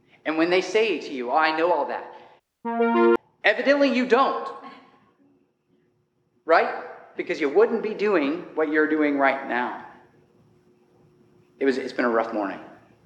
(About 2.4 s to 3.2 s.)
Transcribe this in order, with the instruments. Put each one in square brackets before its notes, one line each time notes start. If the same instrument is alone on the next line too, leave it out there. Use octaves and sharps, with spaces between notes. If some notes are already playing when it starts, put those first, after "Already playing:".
[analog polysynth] A#3
A#4
F4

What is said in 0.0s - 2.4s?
And when they say to you, oh, I know all that,